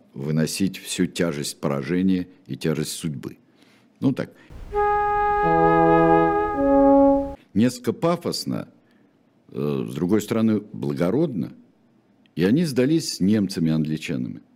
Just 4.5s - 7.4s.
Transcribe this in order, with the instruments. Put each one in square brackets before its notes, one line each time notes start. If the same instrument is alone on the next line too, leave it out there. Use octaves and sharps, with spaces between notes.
[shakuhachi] G#4
[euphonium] E3
C#4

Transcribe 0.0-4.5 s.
выносить всю тяжесть поражения и тяжесть судьбы. Ну так,